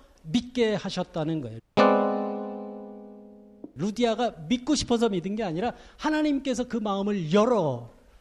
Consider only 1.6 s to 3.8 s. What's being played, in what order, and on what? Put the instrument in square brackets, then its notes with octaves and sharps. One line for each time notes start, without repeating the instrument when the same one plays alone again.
[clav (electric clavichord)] G#3 B3 C4 D5 F#5